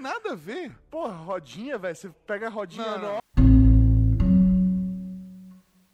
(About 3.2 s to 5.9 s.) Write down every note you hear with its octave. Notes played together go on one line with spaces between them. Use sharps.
A1 C4
F#3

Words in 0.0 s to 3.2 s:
nada a ver. Porra, rodinha, velho. Você pega a rodinha Não, não, não,